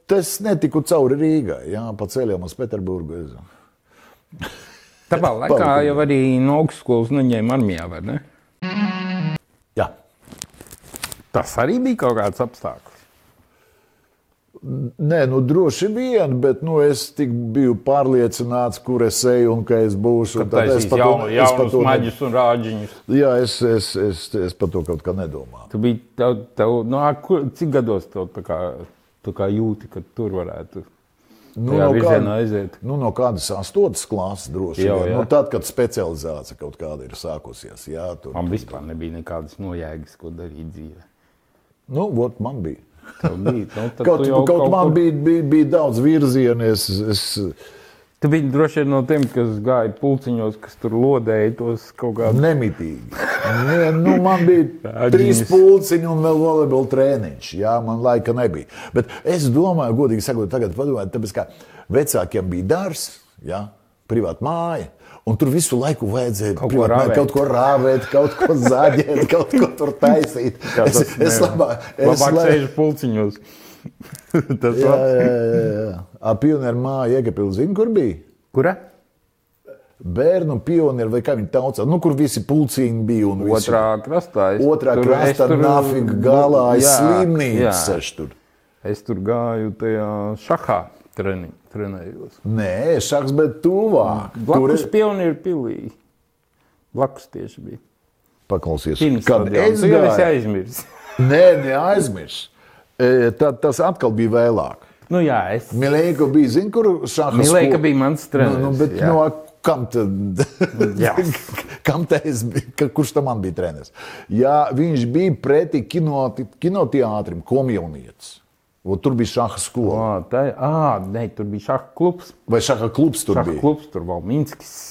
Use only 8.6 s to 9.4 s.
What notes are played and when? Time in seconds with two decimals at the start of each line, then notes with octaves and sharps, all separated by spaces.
8.63 F#3
8.74 G#3
8.85 F#3
9.20 D#3